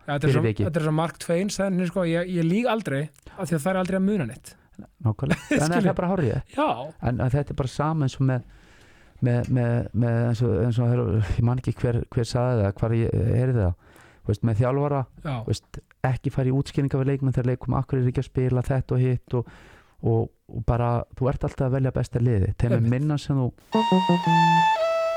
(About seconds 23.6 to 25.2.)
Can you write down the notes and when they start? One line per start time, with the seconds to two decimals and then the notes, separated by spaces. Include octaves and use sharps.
23.74 A3 A#5
23.92 F#3
24.09 F3
24.26 E3 A5
24.78 E5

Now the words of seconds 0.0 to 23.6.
Já, þetta, er svo, er Mark Twain sagði, sko, ég, ég líg aldrei af því að það er aldrei að muna neitt. Nákvæmlega, en það Skilju. er bara hárið Já, en að þetta er bara sama eins og með með, með, með eins og, eins og ég man ekki hver, hver saði það hvar ég heyrði það? Veist, með þjálfara já, veist, ekki fara í útskýringa við leikmenn þegar leikum akkur er ekki að spila þetta og hitt og, og, og bara þú ert alltaf að velja besta liði þeim er minna sem þú